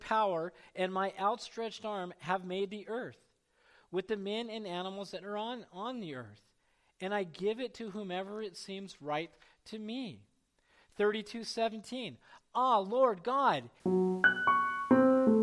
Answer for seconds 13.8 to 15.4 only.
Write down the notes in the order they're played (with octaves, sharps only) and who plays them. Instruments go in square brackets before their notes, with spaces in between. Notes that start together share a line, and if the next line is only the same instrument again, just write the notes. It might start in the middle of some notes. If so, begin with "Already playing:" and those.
[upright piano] F#3
F#6
C#6
C4
A3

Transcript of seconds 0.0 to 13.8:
power and my outstretched arm, have made the earth, with the men and animals that are on, on the earth, and I give it to whomever it seems right to me. 32:17 Ah Lord God